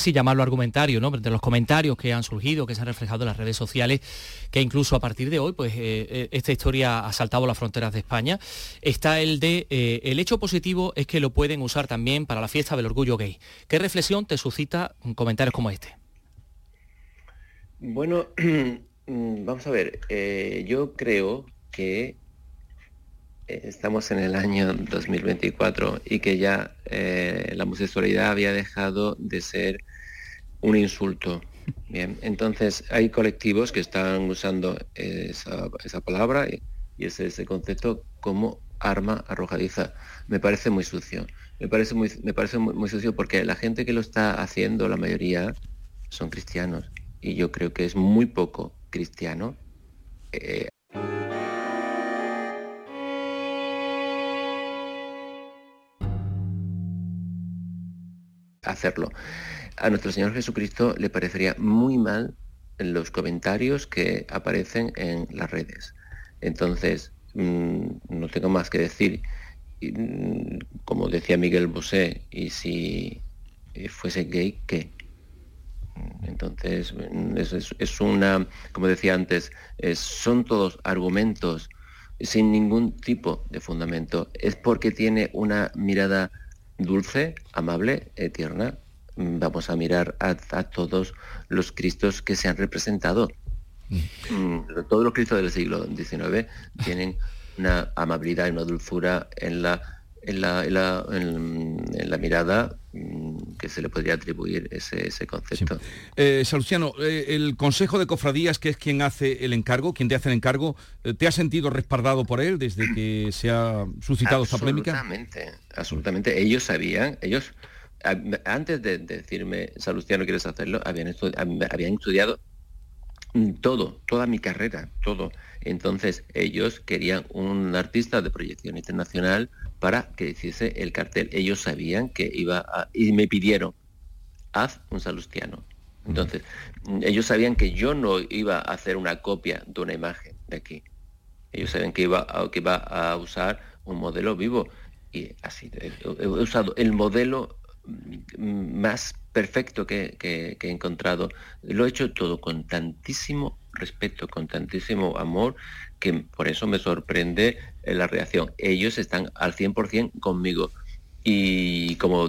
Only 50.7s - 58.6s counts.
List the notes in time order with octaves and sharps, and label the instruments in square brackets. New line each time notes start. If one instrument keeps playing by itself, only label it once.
[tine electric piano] G#2 G3 G#4 [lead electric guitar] D4 [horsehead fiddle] F4 [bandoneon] A4 G#5 A5
[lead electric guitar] A#3 F#4 [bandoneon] D5 D#5 G5 [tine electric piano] D6
[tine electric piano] C4 E4
[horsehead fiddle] G#4 [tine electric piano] A#6
[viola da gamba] C#4 B4
[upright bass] G2 F3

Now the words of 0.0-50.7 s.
si llamarlo argumentario, ¿no? de los comentarios que han surgido, que se han reflejado en las redes sociales, que incluso a partir de hoy, pues esta historia ha saltado las fronteras de España, está el de, el hecho positivo es que lo pueden usar también para la fiesta del orgullo gay. ¿Qué reflexión te suscita comentarios como este? Bueno, Mm, vamos a ver, eh, yo creo que estamos en el año 2024 y que ya eh, la homosexualidad había dejado de ser un insulto. Bien, entonces hay colectivos que están usando esa, palabra y, ese, concepto como arma arrojadiza. Me parece muy sucio. Me parece me parece muy sucio porque la gente que lo está haciendo, la mayoría, son cristianos. Y yo creo que es muy poco cristiano eh,